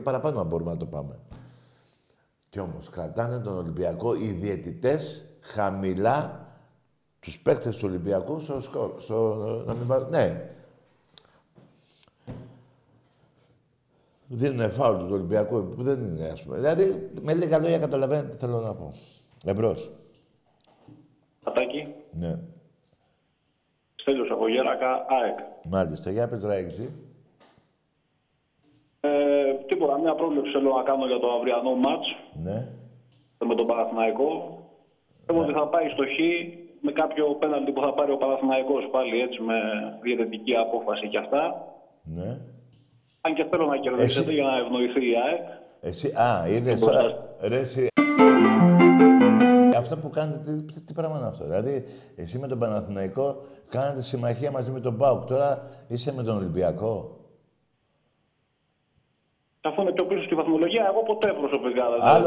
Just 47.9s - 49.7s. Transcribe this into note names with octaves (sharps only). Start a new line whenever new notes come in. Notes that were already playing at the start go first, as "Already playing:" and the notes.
D4
C4 A4
G4
F4
A2 G4
F3
C4 F4
C4 A4
A2 B4
B3 B4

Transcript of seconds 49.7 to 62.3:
αυτό που κάνετε, τι, τι, τι πράγμα είναι αυτό; Δηλαδή, εσύ με τον Παναθηναϊκό κάνατε συμμαχία μαζί με τον Πάουκ. Τώρα είσαι με τον Ολυμπιακό. Αφού είναι πιο πίσω στη βαθμολογία, εγώ ποτέ προσωπικά δεν Άλλο